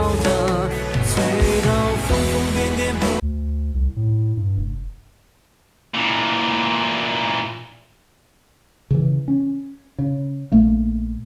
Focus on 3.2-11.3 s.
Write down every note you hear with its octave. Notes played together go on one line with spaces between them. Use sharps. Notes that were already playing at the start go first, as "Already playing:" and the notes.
D2
C2
A2
G2
F1
A#2 E3
C#3 E3
C#4
C#3
A#1 A3 A#3